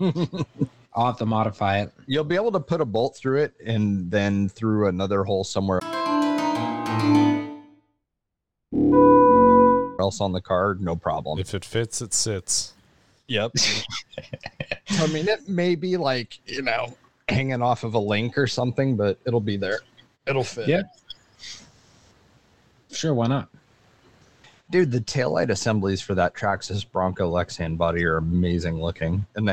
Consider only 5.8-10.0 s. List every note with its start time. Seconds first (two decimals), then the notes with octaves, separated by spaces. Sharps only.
5.81 E4
5.93 C5
6.06 D4
6.22 B4
6.38 D#4
6.55 A#2
6.86 A2
6.99 D4
7.15 B3
8.72 D1
8.93 B4
9.28 F#1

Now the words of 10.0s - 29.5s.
else on the car. No problem. If it fits, it sits. Yep. I mean, it may be like you know hanging off of a link or something, but it'll be there. It'll fit. Yeah. Sure, why not? Dude, the taillight assemblies for that Traxxas Bronco Lexan body are amazing looking, and the